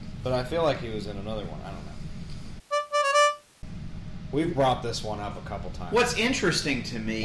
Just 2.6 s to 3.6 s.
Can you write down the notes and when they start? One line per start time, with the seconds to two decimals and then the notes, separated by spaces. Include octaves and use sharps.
2.72 D5
2.93 D5
3.03 C#5
3.13 D5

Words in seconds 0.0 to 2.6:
But I feel like he was in another one. I don't know.